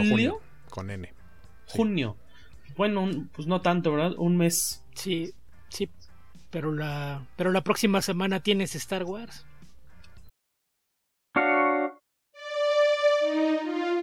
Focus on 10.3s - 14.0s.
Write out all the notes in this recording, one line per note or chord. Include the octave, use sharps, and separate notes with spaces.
D4 F#4 C#5 F5
D5
D#4
F4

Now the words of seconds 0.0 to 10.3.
No, junio. Con N. Junio. Bueno, un- pues no tanto, ¿verdad? Un mes. Sí, sí. Pero la, pero la próxima semana tienes Star Wars.